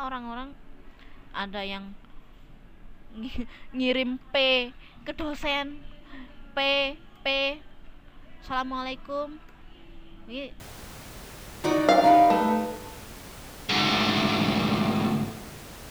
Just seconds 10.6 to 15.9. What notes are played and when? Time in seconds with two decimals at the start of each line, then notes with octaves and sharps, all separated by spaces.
11.64 D#4 F#4 D5
11.89 F5
12.04 D#4 G4 B4
12.30 A3
13.69 D2 G#2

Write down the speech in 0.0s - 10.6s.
orang-orang ada yang ngirim P ke dosen? P P Assalamualaikum ini